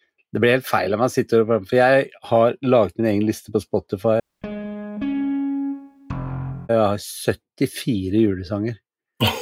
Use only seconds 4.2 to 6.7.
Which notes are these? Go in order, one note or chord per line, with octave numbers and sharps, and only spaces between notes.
G#3
C#4
F1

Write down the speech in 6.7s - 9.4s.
Jeg har 74 julesanger